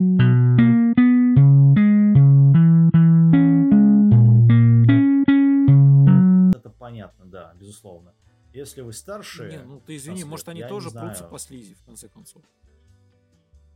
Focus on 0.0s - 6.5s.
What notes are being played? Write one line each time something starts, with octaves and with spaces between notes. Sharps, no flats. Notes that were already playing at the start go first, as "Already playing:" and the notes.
Already playing: F#3
B2
A#3
B3
C#3
G#3
C#3
E3
E3
C#4
G#3
A#2
A#3
C#4
C#4
C#3
F#3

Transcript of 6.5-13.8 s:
это понятно, да, безусловно. Если вы старше... Не, ну ты извини, может они тоже прутся по слизи, в конце концов.